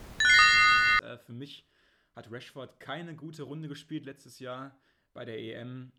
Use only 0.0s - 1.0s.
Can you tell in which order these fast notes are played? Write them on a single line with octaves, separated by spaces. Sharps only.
A6 F#6 C7 A#6 D#6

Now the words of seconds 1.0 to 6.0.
Äh, für mich hat Rashford keine gute Runde gespielt letztes Jahr bei der EM.